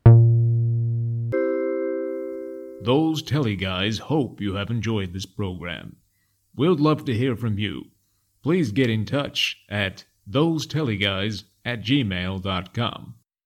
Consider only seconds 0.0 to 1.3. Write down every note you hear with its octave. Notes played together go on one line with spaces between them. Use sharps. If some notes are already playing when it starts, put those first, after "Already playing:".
A#2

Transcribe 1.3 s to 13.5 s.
Those Telly guys hope you have enjoyed this program. We'd love to hear from you. Please get in touch at thosetellyguys at gmail.com.